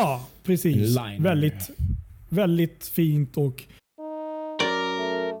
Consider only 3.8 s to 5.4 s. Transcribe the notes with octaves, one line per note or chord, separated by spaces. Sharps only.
D#4
F#2 A#4 D5
A3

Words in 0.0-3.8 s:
Ja, precis. Väldigt, väldigt fint och